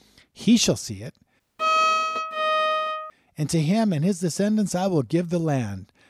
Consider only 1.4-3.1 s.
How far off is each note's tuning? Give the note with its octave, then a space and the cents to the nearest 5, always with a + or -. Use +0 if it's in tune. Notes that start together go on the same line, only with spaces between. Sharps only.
D#5 +40
D#5 +5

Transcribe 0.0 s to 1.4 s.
He shall see it,